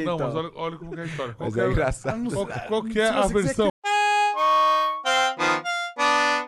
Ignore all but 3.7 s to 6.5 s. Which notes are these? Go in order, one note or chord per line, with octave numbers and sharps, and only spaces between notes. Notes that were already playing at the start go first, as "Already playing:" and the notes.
G#4
D#4 C#6
C4 F5 G5
D#3 F3 B3
F5
B3 D4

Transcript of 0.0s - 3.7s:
Não, então. mas olha, olha como é a história. Qual Mas que é é, engraçado. qual, qual que é Se a você versão?